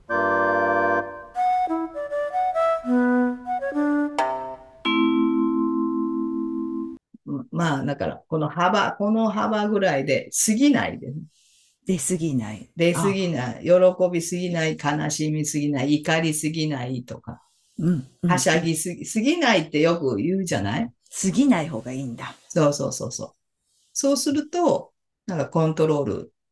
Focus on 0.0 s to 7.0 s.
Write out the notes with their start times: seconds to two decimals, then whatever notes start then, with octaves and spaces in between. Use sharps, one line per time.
0.10 G2 A#3 F4 D5 D6 G6
1.36 F#5
1.69 E4
1.94 D5
2.10 D5
2.32 F#5
2.54 E5
2.85 B3
3.46 F#5
3.61 C#5
3.74 D4
4.18 C3
4.85 A3 C4 E4 C6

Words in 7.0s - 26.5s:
う。うんまあ、だから、この幅、この幅ぐらいで過ぎないでね。出過ぎない。出過ぎない、喜びすぎない、悲しみすぎない、怒りすぎないとか、うん。うんはしゃぎすぎ、すぎないってよく言うじゃない？過ぎない方がいいんだ。そうそうそうそう。そうすると、なんかコントロール、